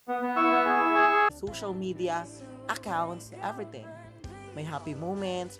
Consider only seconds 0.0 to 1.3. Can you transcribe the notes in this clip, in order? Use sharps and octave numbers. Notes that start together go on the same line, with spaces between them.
B3
B3
E4 C#6 E6
B3
G#4
E4
G#4
G#4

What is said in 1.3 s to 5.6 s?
social media accounts everything. My happy moments,